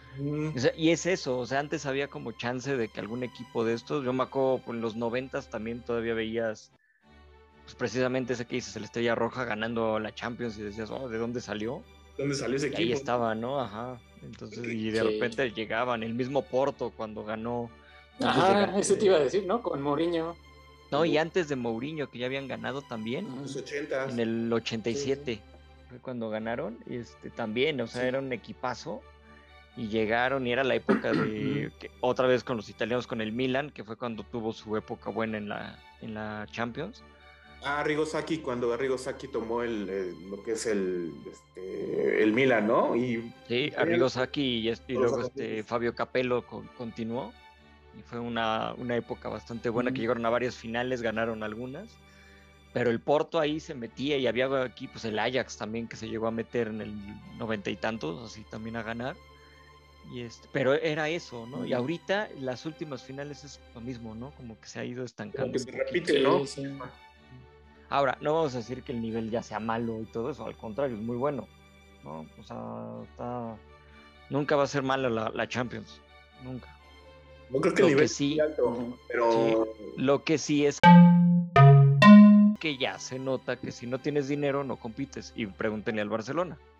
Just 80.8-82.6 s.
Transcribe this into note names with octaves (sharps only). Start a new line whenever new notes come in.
F3
C#3
G#3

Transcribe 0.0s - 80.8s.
Mm, O sea, y es eso, o sea, antes había como chance de que algún equipo de estos, yo me acuerdo pues, en los noventas también todavía veías, pues precisamente ese que dices, el Estrella Roja ganando la Champions y decías, oh, ¿de dónde salió? ¿Dónde salió ese Y equipo? ahí estaba, ¿no? Ajá. Entonces, y de Sí. repente llegaban, el mismo Porto cuando ganó. Ajá, eso te iba a decir, ¿no? Con Mourinho. No, y antes de Mourinho, que ya habían ganado también, Los 80. en el 87, fue cuando ganaron, este, también, o sea, Sí. era un equipazo. Y llegaron y era la época de que, otra vez con los italianos con el Milan, que fue cuando tuvo su época buena en la, en la Champions. Ah, Rigosaki, cuando Rigosaki tomó el, el- lo que es el, este, el Milan, ¿no? Y Sí, Arrigo Sacchi y, este- luego este Fabio Capello con- continuó. Y fue una, una época bastante buena que llegaron a varias finales, ganaron algunas. Pero el Porto ahí se metía y había equipos, el Ajax también que se llegó a meter en el noventa y tantos, así también a ganar. Y este, pero era eso, ¿no? Y ahorita las últimas finales es lo mismo, ¿no? Como que se ha ido estancando. como que un se poquito. repite, Sí, ¿no? sí. Ahora, no vamos a decir que el nivel ya sea malo y todo eso, al contrario, es muy bueno, ¿no? O sea, está... nunca va a ser mala la, la Champions, nunca. No creo que Lo el nivel que sí- es alto, pero Lo que sí es